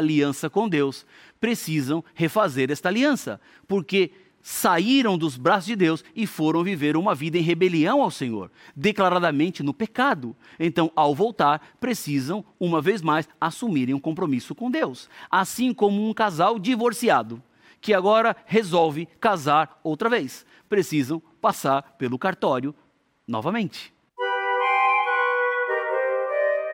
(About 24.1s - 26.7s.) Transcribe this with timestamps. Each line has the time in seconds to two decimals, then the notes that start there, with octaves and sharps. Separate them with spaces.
24.18 G4 B4 B5
24.59 G5 G#5 C6
25.05 B4 C#6
25.68 G4 A#4 D#5
25.89 G4 C5
26.29 D5 D#5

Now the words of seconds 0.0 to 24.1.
aliança com Deus precisam refazer esta aliança, porque saíram dos braços de Deus e foram viver uma vida em rebelião ao Senhor, declaradamente no pecado. Então, ao voltar, precisam, uma vez mais, assumirem um compromisso com Deus. Assim como um casal divorciado, que agora resolve casar outra vez precisam passar pelo cartório novamente.